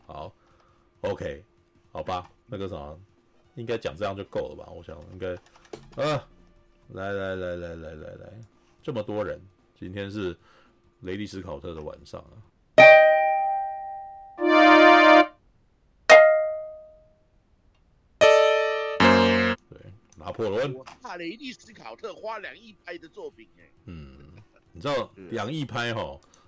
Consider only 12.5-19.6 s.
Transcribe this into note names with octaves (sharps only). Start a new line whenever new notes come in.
D#5 G5
D#4 F4 D5
D#5 F5
A4 D5 D#5
F#2 A#3 C5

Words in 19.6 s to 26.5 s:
对，拿破仑，我怕雷利斯考特花两亿拍的作品哎。嗯，你知道 两亿拍哈？